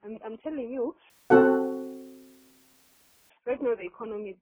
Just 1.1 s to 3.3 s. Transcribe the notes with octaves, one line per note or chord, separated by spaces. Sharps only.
C4 F#4 A4 F#5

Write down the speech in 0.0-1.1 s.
I'm, I'm telling you,